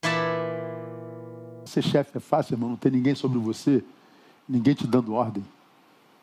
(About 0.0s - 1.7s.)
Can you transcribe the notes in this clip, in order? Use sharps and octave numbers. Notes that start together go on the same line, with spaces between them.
A#2 E3 E4 D5 A5 B5